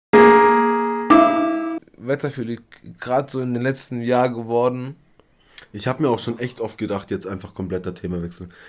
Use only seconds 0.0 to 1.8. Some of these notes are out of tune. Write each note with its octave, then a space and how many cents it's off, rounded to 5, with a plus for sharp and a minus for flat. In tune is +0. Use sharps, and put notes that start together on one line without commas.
A#3 +10 G#4 -5
E4 -20 F5 -40 D6 +0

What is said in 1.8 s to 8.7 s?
wetterfühlig, gerade so in den letzten Jahren geworden. Ich habe mir auch schon echt oft gedacht, jetzt einfach kompletter Themawechsel.